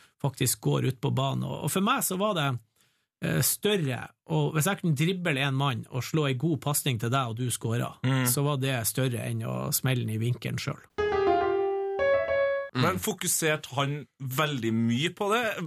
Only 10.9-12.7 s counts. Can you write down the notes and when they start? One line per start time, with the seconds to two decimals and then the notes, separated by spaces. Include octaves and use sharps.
10.98 G#4
11.12 G4
11.27 F4
11.41 G4
11.99 C#5
12.13 E5
12.28 C#5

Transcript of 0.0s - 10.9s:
faktisk går ut på banen. Og, og for meg så var det eh, større, og hvis jeg kunne drible en mann og slå ei god pasning til deg, og du scora, så var det større enn å smelle den i vinkelen sjøl.